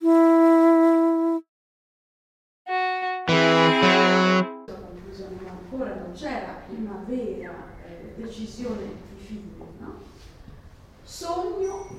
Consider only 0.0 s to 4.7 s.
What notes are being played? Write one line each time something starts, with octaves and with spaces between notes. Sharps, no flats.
E4
F#4
E3 C4 E4 G#4
F#3